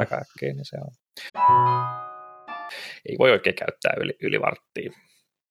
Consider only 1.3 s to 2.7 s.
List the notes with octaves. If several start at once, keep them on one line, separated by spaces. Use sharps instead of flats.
C#5 D#5 F#5 G#5 B5 E6
B2
C6 D#6
F5 A5 D6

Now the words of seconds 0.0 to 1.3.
aika äkkiä, niin se on,